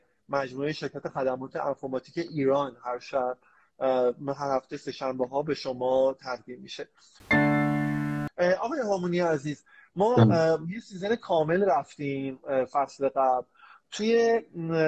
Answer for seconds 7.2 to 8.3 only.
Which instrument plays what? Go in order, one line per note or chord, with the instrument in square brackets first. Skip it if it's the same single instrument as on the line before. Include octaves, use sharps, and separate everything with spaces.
[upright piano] D3 A3 D4 A6 C7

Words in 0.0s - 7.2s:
مجموعه شرکت خدمات انفورماتیک ایران هر شب هر هفته سه‌شنبه‌ها به شما تقدیم میشه.